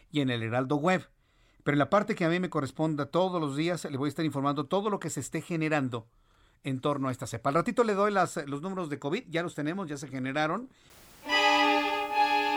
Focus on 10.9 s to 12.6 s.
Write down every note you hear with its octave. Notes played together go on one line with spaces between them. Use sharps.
D4 G#4 B5
D4 G#4 G#5